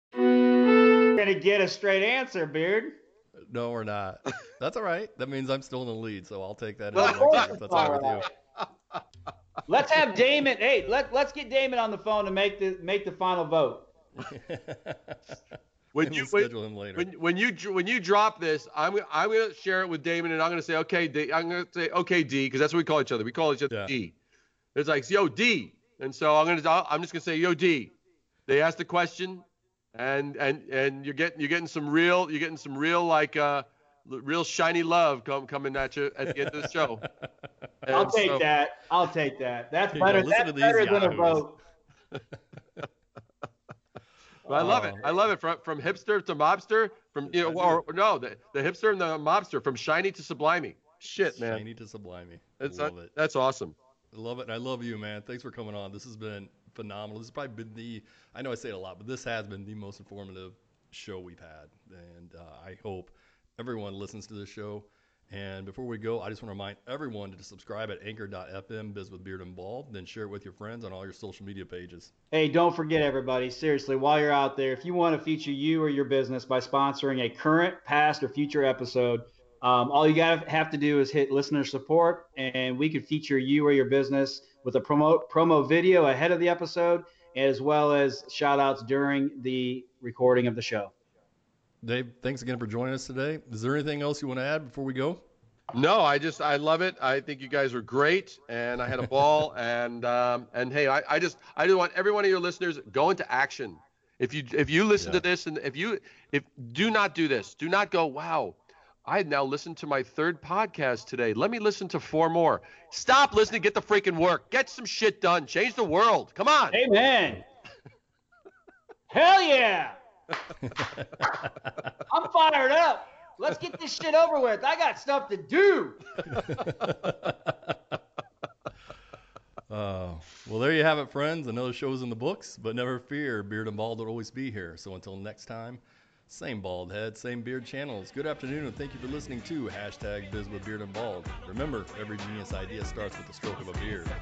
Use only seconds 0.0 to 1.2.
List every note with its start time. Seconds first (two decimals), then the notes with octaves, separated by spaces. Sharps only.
0.16 B3 F#4
0.66 A4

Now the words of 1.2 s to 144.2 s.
is- going to get a straight answer, Beard. no, we're not. That's all right. That means I'm still in the lead, so I'll take that. Well, as of course if that's all right with you. Let's have Daymond. Hey, let, let's get Daymond on the phone to make the make the final vote. When you we'll when, schedule him later. when when you when you drop this, I'm gonna- I'm gonna share it with Daymond, and I'm gonna say okay, D, I'm gonna say okay, D, because that's what we call each other. We call each other Yeah. D. It's like yo D, and so I'm gonna I'm just gonna say yo D. They asked the question, and and and you're getting you're getting some real you're getting some real like uh real shiny love come coming at you at the end of the show. I'll take so- that. I'll take that. That's Here you better. go. Listen That's to these better than a vote. But I love it. I love it from from hipster to mobster, from you know, or, or no, the, the hipster and the mobster, from shiny to sublimey. Shit, man, Shiny to sublimey. that's love it. that's awesome. I love it. And I love you, man. Thanks for coming on. This has been phenomenal. This has probably been the, I know I say it a lot, but this has been the most informative show we've had. And uh, I hope everyone listens to this show. And before we go, I just want to remind everyone to subscribe at anchor.fm, biz with beard and then share it with your friends on all your social media pages. Hey, don't forget, everybody, seriously, while you're out there, if you want to feature you or your business by sponsoring a current, past, or future episode, um, all you got to have to do is hit listener support, and we could feature you or your business with a promo, promo video ahead of the episode, as well as shout outs during the recording of the show. Dave, thanks again for joining us today. Is there anything else you want to add before we go? No, I just I love it. I think you guys are great, and I had a ball. and um, and hey, I, I just I just want every one of your listeners go into action. If you if you listen Yeah. to this and if you if do not do this, do not go. Wow, I now listened to my third podcast today. Let me listen to four more. Stop listening. Get the freaking work. Get some shit done. Change the world. Come on. Amen. Hell yeah. I'm fired up. Let's get this shit over with. I got stuff to do. Uh, well, there you you have it, friends. Another show's in the books, but never fear, Beard and Bald will always be here. So until next time, same bald head, same beard channels. Good afternoon, and thank you for listening to hashtag Biz with Beard and Bald. Remember, every genius idea starts with the stroke of a beard.